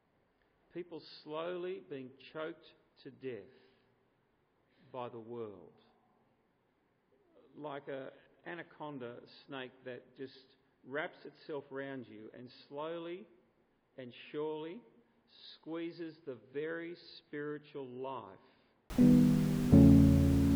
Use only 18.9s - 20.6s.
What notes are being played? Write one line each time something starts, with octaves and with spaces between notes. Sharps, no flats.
D#3 G3 B3
E2 C#3 F3 A3 C#4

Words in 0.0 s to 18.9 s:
People slowly being choked to death by the world. Like an anaconda snake that just wraps itself around you and slowly and surely squeezes the very spiritual life